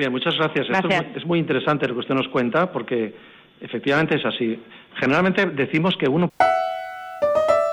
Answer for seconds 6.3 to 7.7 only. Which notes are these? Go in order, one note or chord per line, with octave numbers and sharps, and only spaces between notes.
E5 F#5
D5
D#5
D5 E5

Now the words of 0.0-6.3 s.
bien, muchas gracias. Esto es muy interesante lo que usted nos cuenta porque efectivamente es así. Generalmente decimos que uno